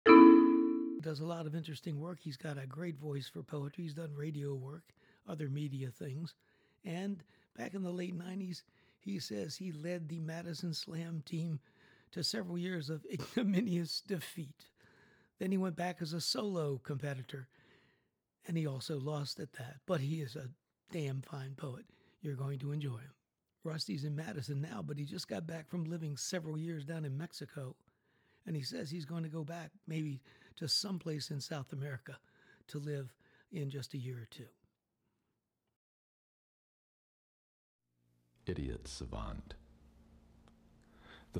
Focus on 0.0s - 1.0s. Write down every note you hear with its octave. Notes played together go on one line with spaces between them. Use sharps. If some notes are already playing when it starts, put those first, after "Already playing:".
B3 C#4 D#4 E4 G#4 A4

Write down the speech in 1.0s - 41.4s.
does a lot of interesting work. He's got a great voice for poetry. He's done radio work, other media things. And back in the late 90s, he says he led the Madison Slam team to several years of ignominious defeat. Then he went back as a solo competitor, and he also lost at that. But he is a damn fine poet. You're going to enjoy him. Rusty's in Madison now, but he just got back from living several years down in Mexico. And he says he's going to go back maybe to someplace in South America to live in just a year or two. Idiot Savant. The